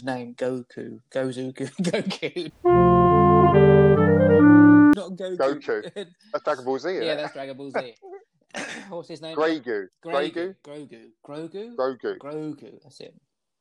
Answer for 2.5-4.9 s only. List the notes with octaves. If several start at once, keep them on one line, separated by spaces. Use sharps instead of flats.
D2 C3 F3 F4
F2 D3 G3
F4
E2 D3 G3 G4
G2 E3 G3 A4
A#4
C5
A#4
A2 F3 D4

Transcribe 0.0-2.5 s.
name. Goku. Gozuku. Goku.